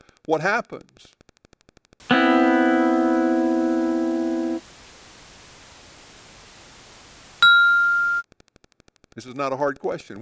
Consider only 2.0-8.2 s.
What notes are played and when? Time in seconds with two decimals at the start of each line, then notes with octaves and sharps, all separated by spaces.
2.11 B3 C4 E4
7.42 F6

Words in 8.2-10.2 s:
This is not a hard question.